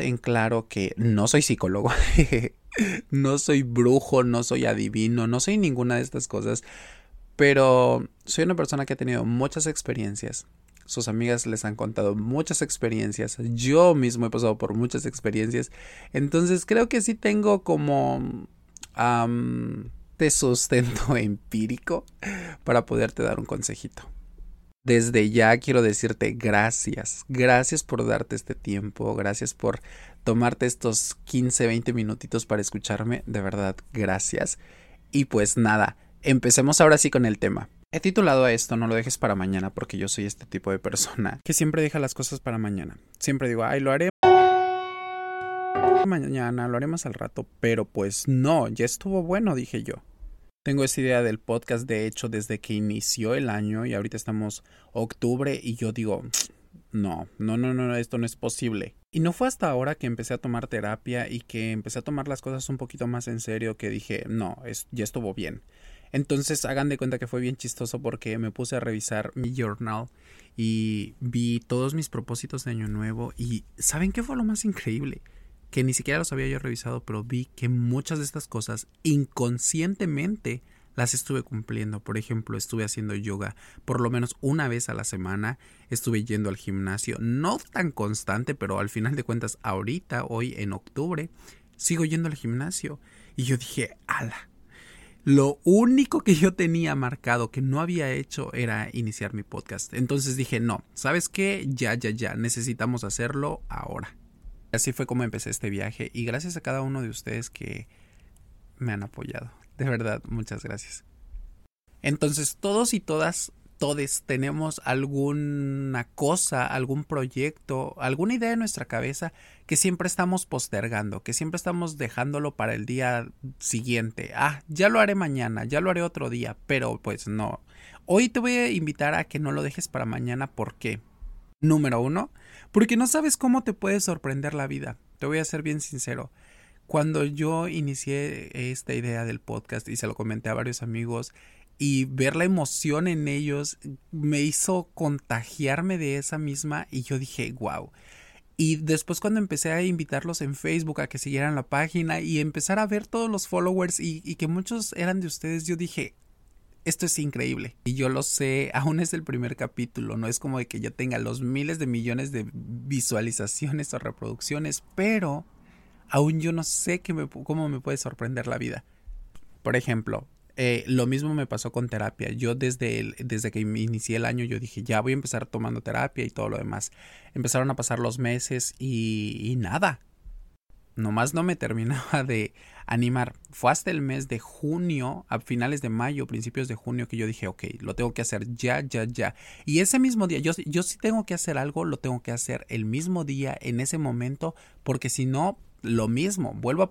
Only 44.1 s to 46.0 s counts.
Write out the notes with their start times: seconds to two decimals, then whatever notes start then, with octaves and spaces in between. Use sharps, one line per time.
44.23 F#4
45.75 G4
45.83 F#4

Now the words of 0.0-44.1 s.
en claro que no soy psicólogo, no soy brujo, no soy adivino, no soy ninguna de estas cosas, pero soy una persona que ha tenido muchas experiencias sus amigas les han contado muchas experiencias. Yo mismo he pasado por muchas experiencias. Entonces creo que sí tengo como de sustento empírico para poderte dar un consejito. Desde ya quiero decirte gracias, gracias por darte este tiempo, gracias por tomarte estos 15, 20 minutitos para escucharme, de verdad, gracias. Y pues nada, empecemos ahora sí con el tema. He titulado a esto No lo dejes para mañana porque yo soy este tipo de persona que siempre deja las cosas para mañana. Siempre digo, ay, lo haré